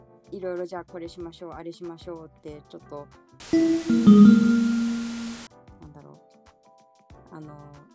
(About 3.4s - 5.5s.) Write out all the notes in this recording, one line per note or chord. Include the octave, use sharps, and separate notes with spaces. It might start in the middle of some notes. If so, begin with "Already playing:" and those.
E4
A#3
G#3
A#3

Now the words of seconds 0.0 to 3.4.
いろいろじゃあこれしましょうあれしましょうってちょっと